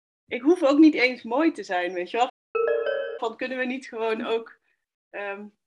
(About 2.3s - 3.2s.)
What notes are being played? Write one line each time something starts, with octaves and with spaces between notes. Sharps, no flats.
A#4
D5
C#5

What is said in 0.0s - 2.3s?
Ik hoef ook niet eens mooi te zijn, weet je wel?